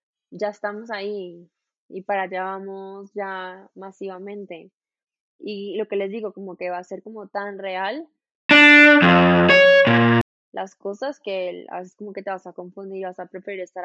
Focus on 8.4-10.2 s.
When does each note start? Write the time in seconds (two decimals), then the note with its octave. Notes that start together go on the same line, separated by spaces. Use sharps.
8.51 D4
9.02 F2
9.50 C#5
9.87 A#2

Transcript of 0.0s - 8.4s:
ya estamos ahí y para allá vamos ya masivamente. Y lo que les digo, como que va a ser como tan real